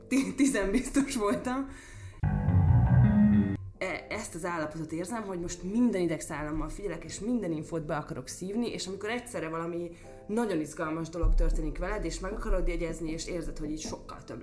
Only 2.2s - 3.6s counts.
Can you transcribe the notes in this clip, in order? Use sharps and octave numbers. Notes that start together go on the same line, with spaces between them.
G1
F2
A#1
B1
G#3
G2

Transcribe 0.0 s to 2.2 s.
tizen biztos voltam,